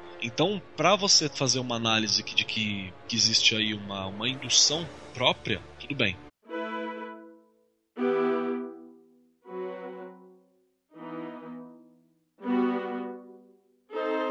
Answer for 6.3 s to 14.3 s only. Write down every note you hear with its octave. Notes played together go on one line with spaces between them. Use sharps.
A3 E4 B4
E3 B3 E4 G4
F#3 C4 F#4 B4
E3 B3 D#4
G3 B3 F#4
C4 D#4 A4 C5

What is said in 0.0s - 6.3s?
Então, para você fazer uma análise de que, que existe aí uma, uma indução própria, tudo bem.